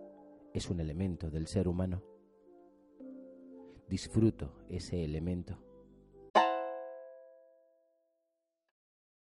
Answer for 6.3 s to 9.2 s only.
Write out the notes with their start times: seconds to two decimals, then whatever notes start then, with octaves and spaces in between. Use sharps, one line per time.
6.35 E4 C5 F#5 A5 A#5